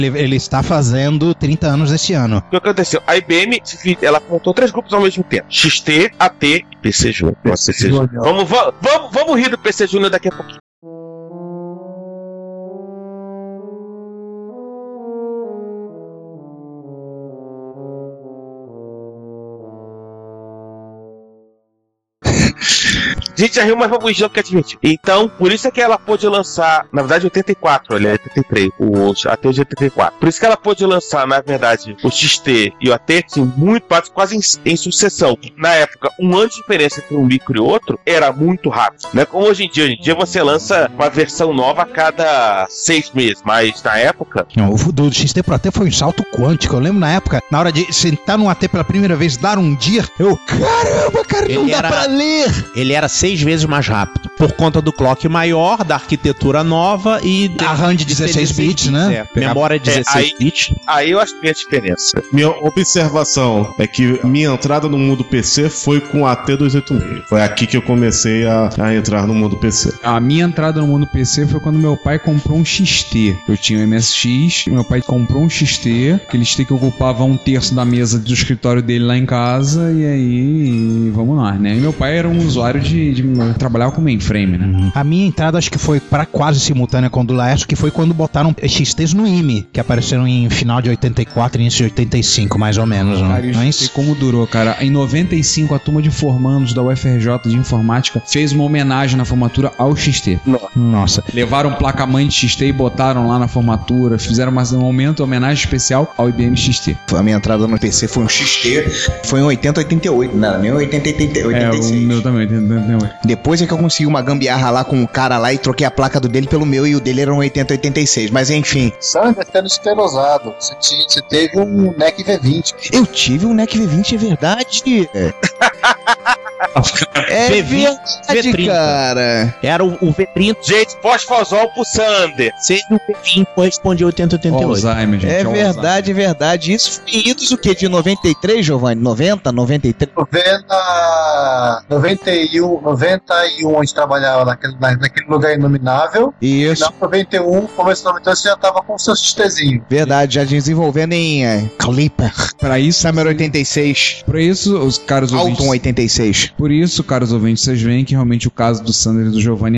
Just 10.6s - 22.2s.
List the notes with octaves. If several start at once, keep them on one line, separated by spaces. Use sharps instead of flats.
E3
F3
F#3
G3
G#3
B3
A#3
G#3
E3
D3
C#3
C3
C#3
C3
A#2
A#2
A2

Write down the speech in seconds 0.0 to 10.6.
Ele, ele está fazendo 30 anos esse ano. O que aconteceu? A IBM, ela montou três grupos ao mesmo tempo: XT, AT e PC Júnior. PC Júnior. Vamos, va- vamos, vamos rir do PC Júnior daqui a pouquinho.